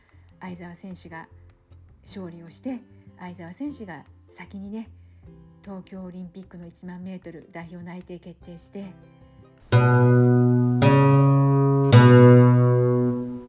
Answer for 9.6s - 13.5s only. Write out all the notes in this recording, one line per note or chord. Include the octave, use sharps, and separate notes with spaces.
B2
C#3
B2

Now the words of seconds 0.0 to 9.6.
相澤選手が勝利をして相澤選手が先にね 東京オリンピックの1万メートル代表内定決定して